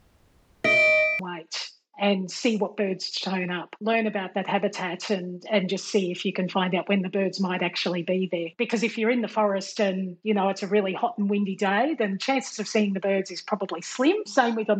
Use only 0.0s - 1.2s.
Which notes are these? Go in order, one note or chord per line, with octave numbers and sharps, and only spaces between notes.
D#5 B6 D7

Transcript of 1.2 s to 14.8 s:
wait and see what birds turn up. Learn about that habitat and and just see if you can find out when the birds might actually be there. Because if you're in the forest and you know it's a really hot and windy day, then chances of seeing the birds is probably slim. Same with on